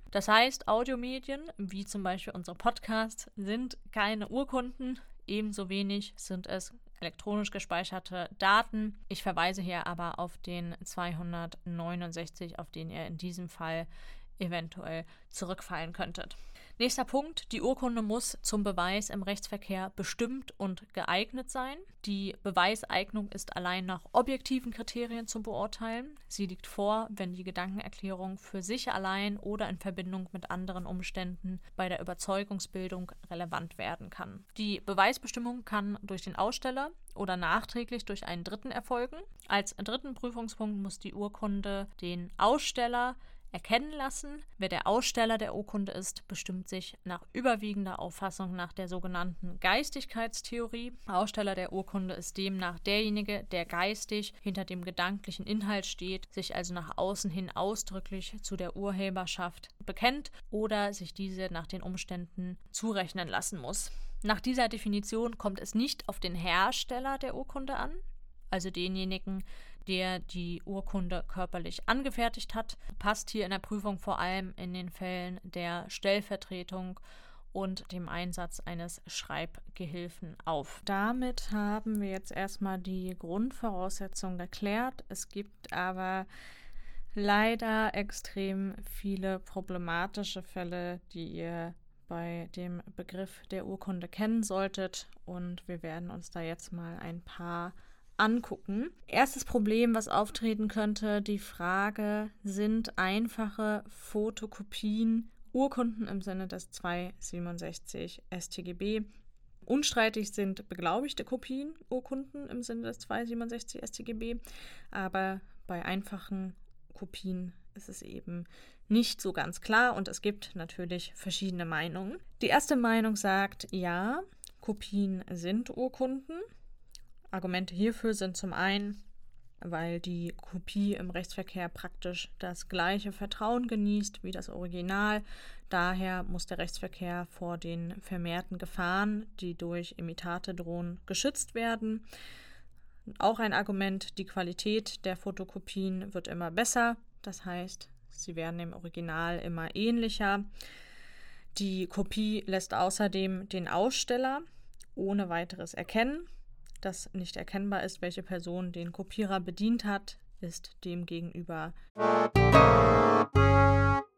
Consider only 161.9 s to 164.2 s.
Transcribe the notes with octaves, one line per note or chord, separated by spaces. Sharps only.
A#2 G#3 A3
A#1 D3 G4
G#2 C#3 A3 A#3 C#5 D#5
G1 C#4 G#4